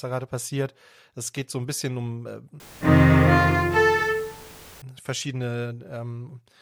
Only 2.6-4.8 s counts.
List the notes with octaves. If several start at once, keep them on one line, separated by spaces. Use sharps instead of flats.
F2 C3 D#3 D#4
F4
A4